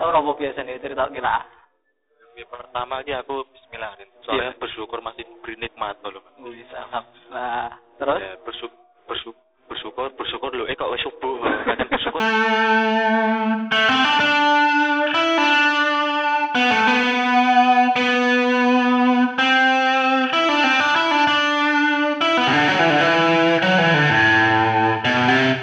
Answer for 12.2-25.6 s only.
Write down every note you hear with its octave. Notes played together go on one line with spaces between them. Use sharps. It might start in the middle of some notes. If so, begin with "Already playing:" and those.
Already playing: A3
A3
C4
D4
D4
E4
D4
B3
A3
B3
B3
C4
E4
D4
C4
D4
E4
D4
D4
E4
B3
C3
D3
F#3
E3
D3
E3
F#3
E3
D3
A2
B2
C3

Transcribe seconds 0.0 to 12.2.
sahur apa biasanya cerita kita. Ya, pertama ki aku bismillah. Soalnya bersyukur masih diberi nikmat lho. Mas. Wis alhamdulillah. Terus Ya, bersyukur bersyukur